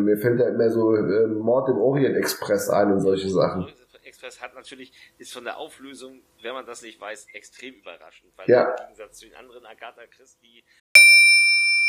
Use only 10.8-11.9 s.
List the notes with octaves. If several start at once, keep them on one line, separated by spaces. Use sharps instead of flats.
D7